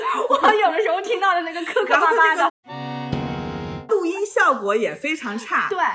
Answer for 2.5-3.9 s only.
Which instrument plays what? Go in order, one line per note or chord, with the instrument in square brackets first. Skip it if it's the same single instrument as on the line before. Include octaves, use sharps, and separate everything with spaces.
[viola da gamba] C#3 B3 F#4 [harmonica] D5 A#5
[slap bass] F#1 D#2 F3 [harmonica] G#3 C4 A#4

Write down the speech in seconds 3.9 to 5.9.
录音效果也非常差。对，